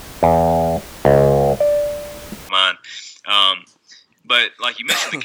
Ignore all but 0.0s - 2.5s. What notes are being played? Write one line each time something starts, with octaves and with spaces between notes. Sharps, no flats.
E2
C#2
D5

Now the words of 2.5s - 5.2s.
mind. Um, but like you mentioned the